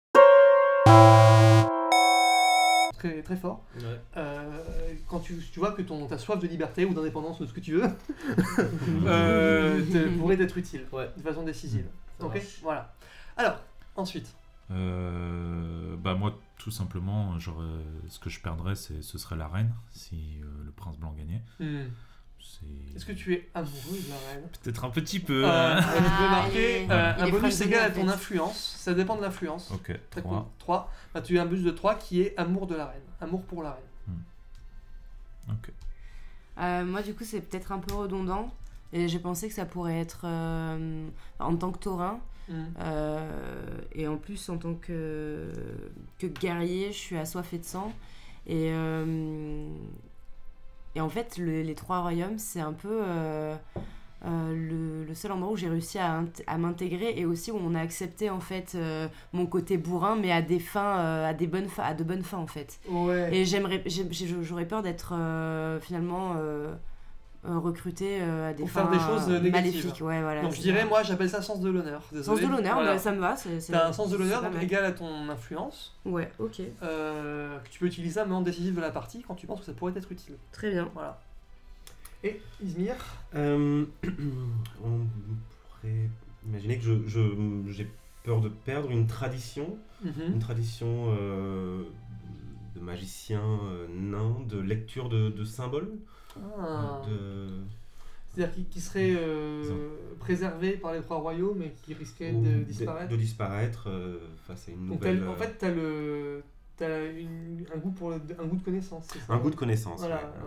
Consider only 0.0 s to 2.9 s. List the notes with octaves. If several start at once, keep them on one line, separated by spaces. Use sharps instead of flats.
A#4 C5 C#5
A2 E4 G5
F#5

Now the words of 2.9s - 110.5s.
très, très fort. Ouais. Euh, quand tu, tu vois que ton, ta soif de liberté ou d'indépendance ou de ce que tu veux euh, pourrait être utile Ouais. de façon décisive. Ça ok marche. Voilà. Alors, ensuite. Euh, bah moi, tout simplement, j'aurais- ce que je perdrais, c'est, ce serait la reine si euh, le prince blanc gagnait. C'est... Est-ce que tu es amoureux de la reine? Peut-être un petit peu. Euh, hein. Peux Ah, marquer euh, il un est bonus fragile, égal à en ton fait. influence. Ça dépend de l'influence. Ok, Très 3. cool. 3. Bah, tu as un bonus de 3 qui est amour de la reine. Amour pour la reine. Ok. Euh, moi, du coup, c'est peut-être un peu redondant. Et j'ai pensé que ça pourrait être euh, en tant que taurin. euh, et en plus, en tant que, que guerrier, je suis assoiffé de sang. Et, euh, et en fait, le- les trois royaumes, c'est un peu le, le seul endroit où j'ai réussi à, à m'intégrer et aussi où on a accepté en fait mon côté bourrin, mais à des fins, à des bonnes fins, à de bonnes fins en fait. Ouais. Et j'aimerais, j'aurais peur d'être finalement euh, euh, recrutée euh, à des Pour fins faire des choses, euh, négatives. maléfiques. Ouais, voilà, Donc je dirais, moi, j'appelle ça sens de l'honneur. Sens de l'honneur, Voilà. mais ça me va. T'as un sens de l'honneur égal à ton influence, Ouais, ok, euh, que tu peux utiliser à un moment décisif de la partie quand tu penses que ça pourrait être utile. très bien. Voilà. Et Izmir? Euh, on pourrait imaginer que je- je- j'ai peur de perdre une tradition, Mhm. une tradition euh, de magicien euh, nain, de lecture de, de symboles. Ah. de- C'est-à-dire qui, qui serait euh, préservé par les trois royaumes et qui risquait de disparaître. de disparaître euh, face à une nouvelle. le- en fait, tu as, le, une- un, goût pour le- un goût de connaissance. ça un goût de connaissance. Voilà, ouais,